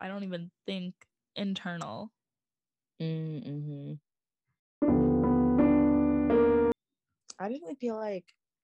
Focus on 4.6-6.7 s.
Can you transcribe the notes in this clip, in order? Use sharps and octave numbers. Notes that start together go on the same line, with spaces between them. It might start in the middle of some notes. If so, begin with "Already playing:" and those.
D4
D#2 D3 F3 B3
B3
D4
A#3